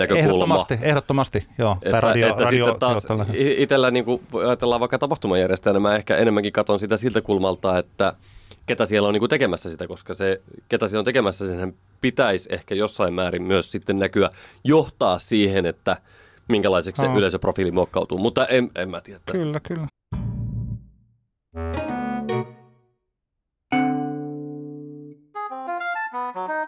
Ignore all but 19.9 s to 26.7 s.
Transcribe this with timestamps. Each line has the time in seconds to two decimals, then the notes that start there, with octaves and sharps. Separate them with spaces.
20.12 D1 A#1 C#3 G3
21.55 E2
21.74 C#4 D#4
21.88 D2 B3
22.29 B2 F#4 A#4
23.72 D3 C4 F#5
25.35 G#4
25.50 C4
25.67 F4
25.80 F5
25.95 A5
26.13 B3
26.35 F#3
26.48 D#4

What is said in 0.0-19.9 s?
näkökulma. Ehdottomasti, ehdottomasti, joo. Että, radio, että radio, sitten taas joo, itsellä niin kuin ajatellaan vaikka tapahtumajärjestäjänä, mä ehkä enemmänkin katson sitä siltä kulmalta, että ketä siellä on niin kuin tekemässä sitä, koska se, ketä siellä on tekemässä, sen pitäisi ehkä jossain määrin myös sitten näkyä, johtaa siihen, että– minkälaiseksi se yleisöprofiili muokkautuu, mutta en, en mä tiedä tästä. Kyllä, kyllä.